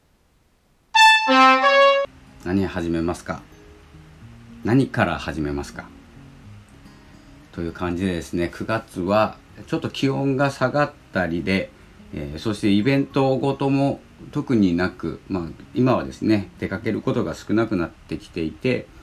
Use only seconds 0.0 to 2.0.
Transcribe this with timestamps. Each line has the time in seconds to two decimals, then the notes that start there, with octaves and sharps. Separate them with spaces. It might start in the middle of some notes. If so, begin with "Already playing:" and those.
0.96 A5
1.29 C4
1.63 C#5